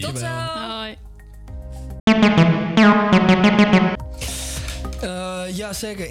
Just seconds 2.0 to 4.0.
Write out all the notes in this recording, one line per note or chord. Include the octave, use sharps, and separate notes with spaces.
A3
G#3
E3
A3
G#3
F#3
F#3
G#3
G#3
F#3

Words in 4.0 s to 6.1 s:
Eh, ja, zeker.